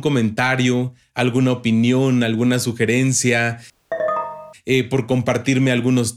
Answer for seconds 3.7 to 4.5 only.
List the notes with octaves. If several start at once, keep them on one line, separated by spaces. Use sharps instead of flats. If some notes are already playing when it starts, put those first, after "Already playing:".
E5
D#5
D#6
A#5